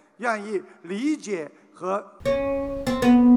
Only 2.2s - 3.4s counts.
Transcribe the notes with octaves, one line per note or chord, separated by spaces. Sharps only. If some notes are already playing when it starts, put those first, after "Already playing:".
C#4
C4
B3